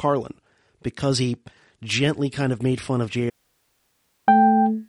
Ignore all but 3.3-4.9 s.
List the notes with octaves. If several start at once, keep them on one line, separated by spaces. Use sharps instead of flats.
A3 G5